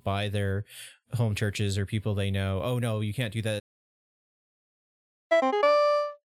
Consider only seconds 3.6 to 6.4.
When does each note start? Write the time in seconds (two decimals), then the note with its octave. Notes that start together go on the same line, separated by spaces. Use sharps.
5.31 E5
5.42 C4
5.52 G#4
5.63 D5